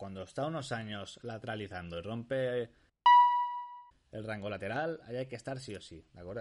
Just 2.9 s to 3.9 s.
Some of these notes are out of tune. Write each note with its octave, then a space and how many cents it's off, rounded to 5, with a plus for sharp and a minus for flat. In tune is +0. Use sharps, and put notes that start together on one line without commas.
B5 -25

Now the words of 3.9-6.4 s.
el rango lateral, ahí hay que estar sí o sí, ¿de acuerdo?